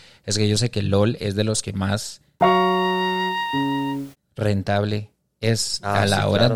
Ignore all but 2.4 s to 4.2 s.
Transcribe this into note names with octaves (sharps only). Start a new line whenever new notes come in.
F#3 F5 A#5 C#6
C#3